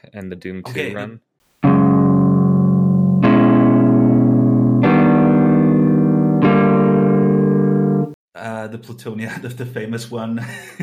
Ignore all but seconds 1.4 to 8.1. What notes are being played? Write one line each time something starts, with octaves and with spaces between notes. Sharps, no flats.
F#2 C#3 G#3
B2 G#3 C#4 E4
D#3 G3 B3 D4
D3 G3 A#3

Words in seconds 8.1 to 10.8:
uh the plutonia the, the famous one